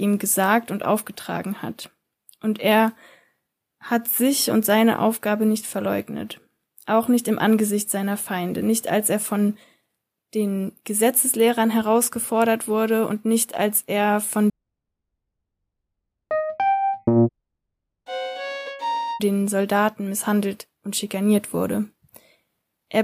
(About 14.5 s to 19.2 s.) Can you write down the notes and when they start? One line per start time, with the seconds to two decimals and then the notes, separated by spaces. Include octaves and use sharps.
16.31 D#5
16.60 G5
17.07 A#2
18.08 C5 F#5
18.38 C#5
18.81 A#5